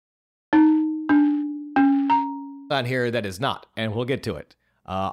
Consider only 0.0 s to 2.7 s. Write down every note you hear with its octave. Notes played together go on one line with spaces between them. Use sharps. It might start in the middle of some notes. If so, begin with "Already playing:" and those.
D#4
D4
C#4
A#5